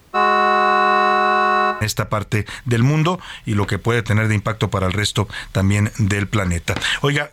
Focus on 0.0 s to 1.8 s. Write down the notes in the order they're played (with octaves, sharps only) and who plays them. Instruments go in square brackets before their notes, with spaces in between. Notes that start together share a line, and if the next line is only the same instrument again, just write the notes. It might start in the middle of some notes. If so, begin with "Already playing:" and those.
[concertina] G#3 F#4 E6